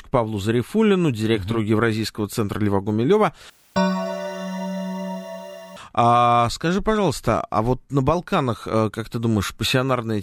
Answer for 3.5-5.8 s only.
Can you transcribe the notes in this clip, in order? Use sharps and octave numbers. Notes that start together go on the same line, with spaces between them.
F#3 D5 E5 A#5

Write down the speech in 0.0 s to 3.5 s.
к Павлу Зарифулину, директору угу. Евразийского центра Льва Гумилева.